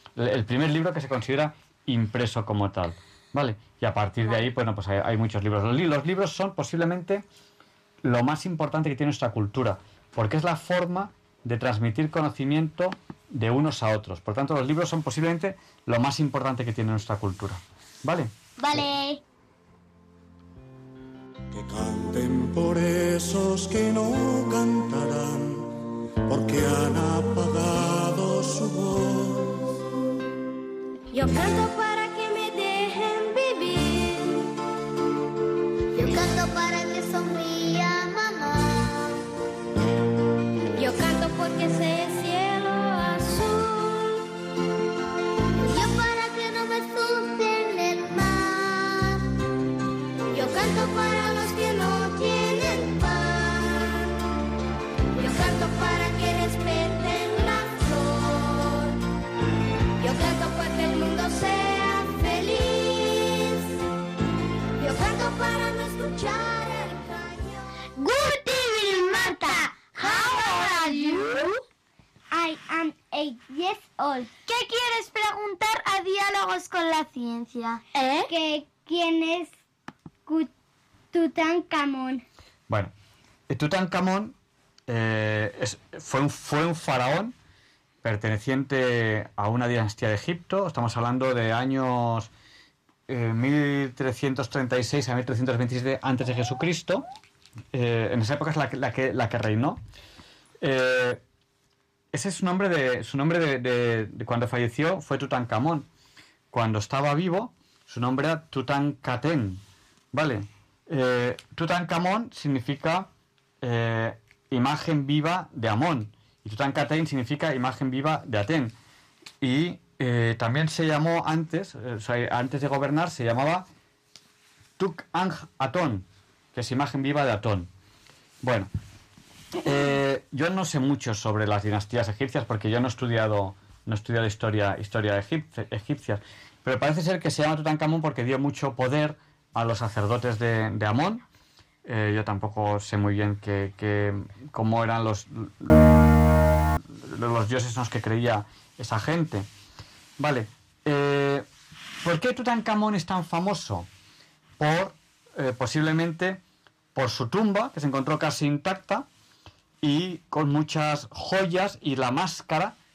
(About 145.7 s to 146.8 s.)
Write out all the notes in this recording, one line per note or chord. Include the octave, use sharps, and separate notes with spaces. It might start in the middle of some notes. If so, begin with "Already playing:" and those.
Already playing: D#2 D#3 A#3 D#4 A#4 D#5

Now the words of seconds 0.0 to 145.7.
el primer libro que se considera impreso como tal, ¿vale? Y a partir de ahí, bueno, pues hay, hay muchos libros. Los, li- los libros son posiblemente lo más importante que tiene nuestra cultura, porque es la forma de transmitir conocimiento de unos a otros. Por tanto, los libros son posiblemente lo más importante que tiene nuestra cultura, ¿vale? Vale. Canten por esos que no cantarán, porque han apagado su voz. Yo canto para que me dejen vivir. Yo canto para que sonría mamá. Yo canto porque sé eight years old. ¿Qué quieres preguntar a Diálogos con la Ciencia? ¿Eh? Que quién es Tutankamón. Bueno, eh, Tutankamón eh, es- fue, un, fue un faraón perteneciente a una dinastía de Egipto. Estamos hablando de años eh, 1336 a 1327 antes de Jesucristo. Eh, en esa época es la que, la que, la que reinó. Eh, ese es su nombre de su nombre de, de- cuando falleció fue Tutankamón. Cuando estaba vivo, su nombre era Tutankaten. ¿Vale? Eh, Tutankamón significa eh, imagen viva de Amón. Y Tutankaten significa imagen viva de Aten. Y eh, también se llamó antes, antes de gobernar, se llamaba Tuk Ang Atón, que es imagen viva de Atón. Bueno, eh, yo no sé mucho sobre las dinastías egipcias porque yo no he estudiado, no he estudiado historia, historia egipcia. Pero parece ser que se llama Tutankamón porque dio mucho poder a los sacerdotes de, de Amón. Eh, yo tampoco sé muy bien que, cómo eran los,